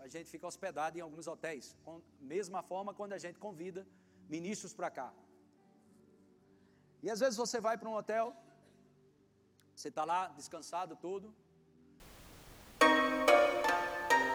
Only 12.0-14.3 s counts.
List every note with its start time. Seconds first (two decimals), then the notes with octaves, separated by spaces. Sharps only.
12.81 C4 D#4 C#6
13.28 F4 C#5 D5
13.64 F3 A5
14.10 C3 A#5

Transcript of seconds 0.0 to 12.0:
a gente fica hospedado em alguns hotéis. Com, mesma forma quando a gente convida ministros para cá. E às vezes você vai para um hotel, você está lá descansado tudo,